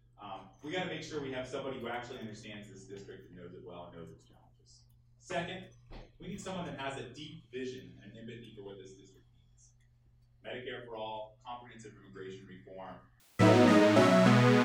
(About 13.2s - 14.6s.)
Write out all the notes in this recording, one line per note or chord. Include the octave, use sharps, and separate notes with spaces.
A2 F#3 B3 D#4 E5
A2 G#3 D#4 D#5
B2 F#3 C#4 E5
B2 G#3 B3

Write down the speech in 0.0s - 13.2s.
Um, we got to make sure we have somebody who actually understands this district and knows it well and knows its challenges. Second, we need someone that has a deep vision and empathy for what this district needs. Medicare for all, comprehensive immigration reform,